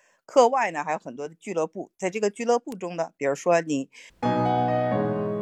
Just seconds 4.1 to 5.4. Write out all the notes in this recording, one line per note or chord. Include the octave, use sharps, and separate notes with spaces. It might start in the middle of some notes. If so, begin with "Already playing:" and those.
B2 F#3 B3 D#4 G#5
F#5
D#5
G#2 E3 G#3 D#4 C#5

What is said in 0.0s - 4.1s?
课外呢还有很多的俱乐部。在这个俱乐部中呢，比如说你，